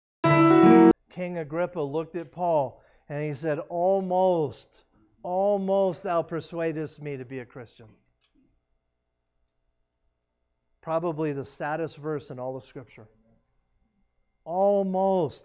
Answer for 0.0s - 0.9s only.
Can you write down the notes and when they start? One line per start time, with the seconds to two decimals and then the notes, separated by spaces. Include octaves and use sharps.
0.24 D3 E4
0.50 F#4
0.63 F#3 A#3